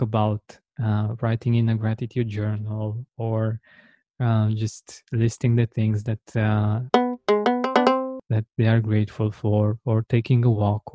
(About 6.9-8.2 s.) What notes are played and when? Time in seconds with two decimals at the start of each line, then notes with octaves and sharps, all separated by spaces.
6.94 B3
7.28 G#3
7.46 B3
7.64 C4
7.76 B3 D4
7.87 C4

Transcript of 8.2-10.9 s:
that they are grateful for, or taking a walk,